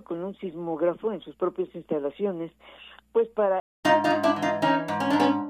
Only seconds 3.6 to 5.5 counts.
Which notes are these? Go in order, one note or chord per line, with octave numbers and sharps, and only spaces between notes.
G#2 D#4 F4
D#4 F4
G#2
D4 E4
E3
D#4 F4
E3 C#4 D#4
G#2
C#4
G#2 D4
B3 C#4